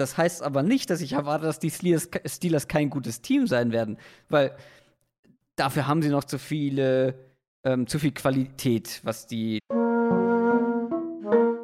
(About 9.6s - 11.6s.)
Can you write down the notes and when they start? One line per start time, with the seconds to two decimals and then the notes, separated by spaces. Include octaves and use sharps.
9.70 A#3 C#5
10.11 F#3
10.51 B3
10.91 E4
11.21 G#3
11.32 A#3 A#4